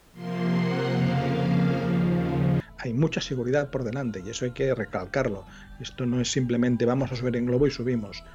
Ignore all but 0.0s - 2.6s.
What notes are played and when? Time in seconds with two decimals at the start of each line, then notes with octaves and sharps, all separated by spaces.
0.12 C3 F3 A#3 C6
0.52 F#5
0.91 F2 C#3 F3 A#3 F5
1.71 D#2 C#3 F3